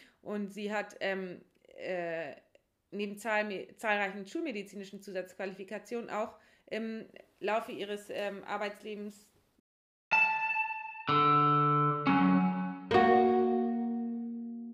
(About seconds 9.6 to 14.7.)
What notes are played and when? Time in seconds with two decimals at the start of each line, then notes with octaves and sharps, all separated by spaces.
10.13 A5
11.09 D3
12.07 F#3 C#4
12.91 A#3 F#4